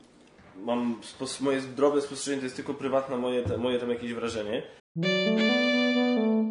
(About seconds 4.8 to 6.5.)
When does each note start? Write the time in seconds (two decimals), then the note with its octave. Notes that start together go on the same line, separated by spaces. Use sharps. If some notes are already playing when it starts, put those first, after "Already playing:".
4.95 E3
5.03 F#3 D5
5.26 A3
5.38 D5
5.49 B3
5.72 B3
5.94 B3
6.17 A3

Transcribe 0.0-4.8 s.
mam spos- moje drobne spostrzeżenie, to jest tylko prywatne moje, te, moje tam jakieś wrażenie.